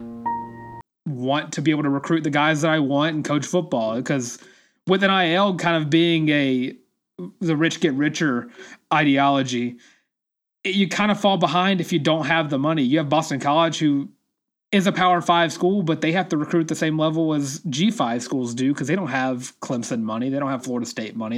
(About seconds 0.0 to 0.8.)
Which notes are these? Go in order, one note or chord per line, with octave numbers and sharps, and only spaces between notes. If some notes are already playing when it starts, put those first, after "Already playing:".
Already playing: A#2
A#5